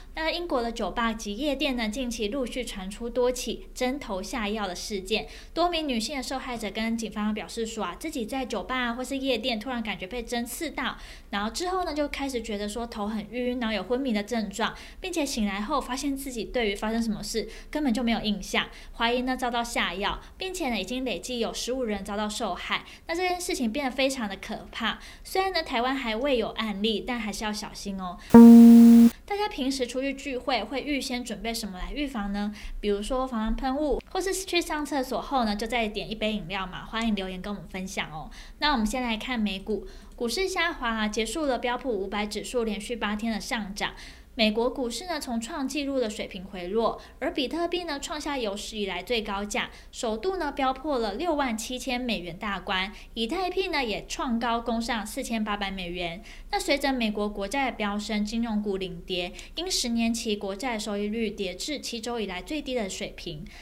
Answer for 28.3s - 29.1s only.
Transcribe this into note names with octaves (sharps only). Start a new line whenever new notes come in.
A#3